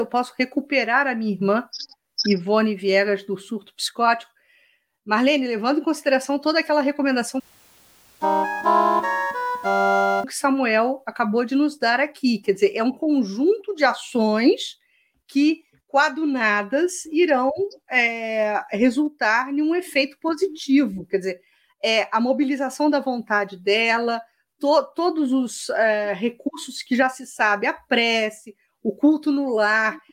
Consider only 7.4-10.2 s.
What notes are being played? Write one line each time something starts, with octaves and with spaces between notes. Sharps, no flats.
G3 D#4
G#5
G#3 E4 F4
C#5 A#5
B4
G3 F5